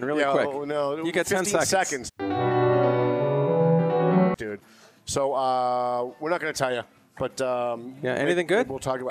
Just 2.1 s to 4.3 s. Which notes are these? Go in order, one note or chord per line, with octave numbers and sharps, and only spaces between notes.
G2 G4
F#4
B2 G3
F#4
D4
C#4
B3
D4
C#3
E3
E3 G4
F#4
C#4
F#3 A3